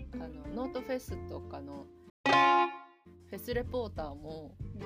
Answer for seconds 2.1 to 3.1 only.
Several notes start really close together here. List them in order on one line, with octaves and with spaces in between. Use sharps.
C#4 G4 F4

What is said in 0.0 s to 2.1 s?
あのノートフェスとかの